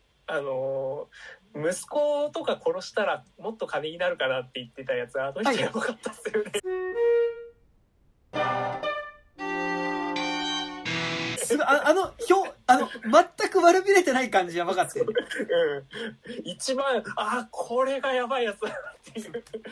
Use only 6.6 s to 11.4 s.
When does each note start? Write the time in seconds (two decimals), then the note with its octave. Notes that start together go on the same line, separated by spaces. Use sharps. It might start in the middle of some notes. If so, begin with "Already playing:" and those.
6.64 F#4
6.94 A#4
8.33 G2 A#2 D5
8.83 D5
9.39 F3 D4 G4
10.17 F#4 G5
10.86 F#2 B2 E3 E5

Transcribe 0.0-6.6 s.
あの、息子とか殺したらもっと金になるかなって言ってたやつ、あの人やばかったっすよね。